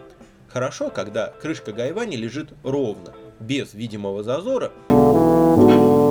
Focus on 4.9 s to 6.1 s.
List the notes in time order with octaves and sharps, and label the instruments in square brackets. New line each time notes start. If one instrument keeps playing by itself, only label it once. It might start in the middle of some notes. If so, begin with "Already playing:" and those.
Already playing: [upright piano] B1 B2 G#3 [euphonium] D3
[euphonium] E3
[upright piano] G#2 F#3 B3 F#4 [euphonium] D3